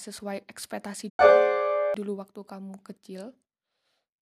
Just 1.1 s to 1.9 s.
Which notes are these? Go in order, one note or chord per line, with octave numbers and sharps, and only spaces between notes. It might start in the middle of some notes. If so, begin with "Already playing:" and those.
G#4 C5 D5 F#5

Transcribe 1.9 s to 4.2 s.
dulu waktu kamu kecil